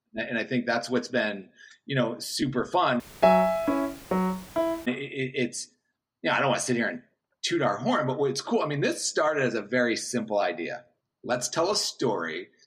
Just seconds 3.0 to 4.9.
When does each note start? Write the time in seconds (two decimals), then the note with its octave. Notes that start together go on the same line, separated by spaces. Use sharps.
3.23 F#3 E5 G#5
3.67 C#4 E4
4.11 F#3
4.56 E4